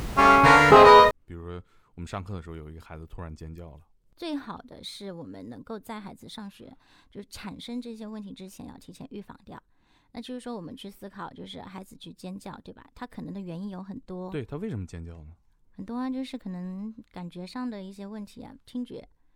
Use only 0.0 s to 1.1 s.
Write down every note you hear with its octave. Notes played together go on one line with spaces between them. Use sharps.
G3 A3 C#4 F5
D3 A#4 B4 F5
D2 C4 G#4 D#5 E5
A#3 A#4 B4 D#5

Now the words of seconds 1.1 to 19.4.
比如说我们上课的时候，有一个孩子突然尖叫了，最好的是我们能够在孩子上学，就是产生这些问题之前，要提前预防掉。那就是说，我们去思考，就是孩子去尖叫，对吧？他可能的原因有很多，对他为什么尖叫呢？很多啊，就是可能感觉上的一些问题啊，听觉，